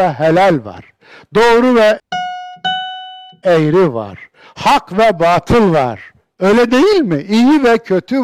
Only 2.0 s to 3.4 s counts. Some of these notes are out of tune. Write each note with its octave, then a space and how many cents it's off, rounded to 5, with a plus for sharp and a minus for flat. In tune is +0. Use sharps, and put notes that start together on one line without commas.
F#5 -30
F#5 +15